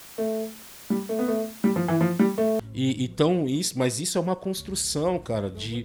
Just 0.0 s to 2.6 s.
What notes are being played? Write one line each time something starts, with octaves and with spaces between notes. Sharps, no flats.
A3
G3
A3
B3
A3
G3
F3
E3
F3
G3
A3